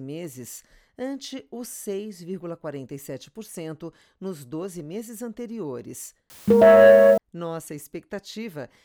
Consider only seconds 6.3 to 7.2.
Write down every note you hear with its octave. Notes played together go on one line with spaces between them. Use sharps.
G#3 A#4
C#5 E5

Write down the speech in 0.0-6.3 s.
meses, ante os 6,47% nos 12 meses anteriores.